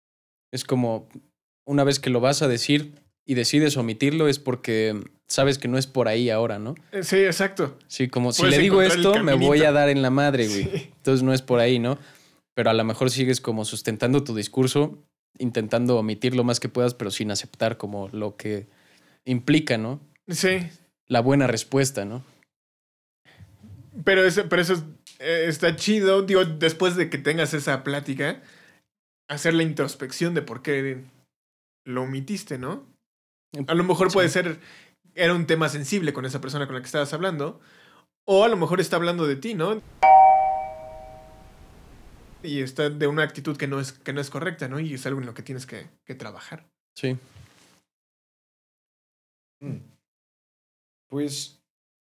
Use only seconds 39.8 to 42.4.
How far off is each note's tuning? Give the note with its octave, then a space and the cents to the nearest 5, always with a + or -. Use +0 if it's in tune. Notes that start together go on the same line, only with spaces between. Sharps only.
D#5 +30 G5 -45 A#5 +0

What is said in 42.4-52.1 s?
Y está de una actitud que no es, que no es correcta, ¿no? Y es algo en lo que tienes que, que trabajar. Sí. Mm. Pues